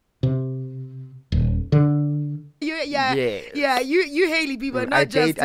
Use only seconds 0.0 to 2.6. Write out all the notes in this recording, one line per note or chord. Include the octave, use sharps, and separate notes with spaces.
C3
D#1
D3